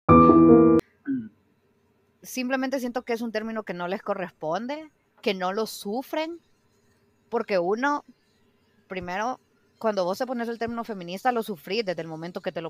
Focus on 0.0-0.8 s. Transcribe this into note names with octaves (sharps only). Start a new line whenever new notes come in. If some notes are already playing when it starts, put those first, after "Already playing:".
E2 D6
E3
A#3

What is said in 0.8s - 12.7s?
Mm. Simplemente siento que es un término que no les corresponde, que no lo sufren, porque uno, primero, cuando vos te pones el término feminista, lo sufrís desde el momento que te lo